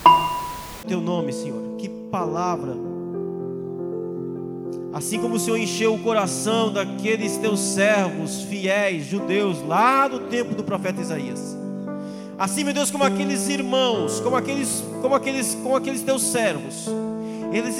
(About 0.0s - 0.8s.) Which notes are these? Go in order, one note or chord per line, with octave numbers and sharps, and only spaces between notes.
B5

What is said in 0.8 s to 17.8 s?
teu nome, Senhor. Que palavra. Assim como o Senhor encheu o coração daqueles teus servos fiéis, judeus, lá do tempo do profeta Isaías. Assim, meu Deus, como aqueles irmãos, como aqueles, como aqueles, como aqueles teus servos, eles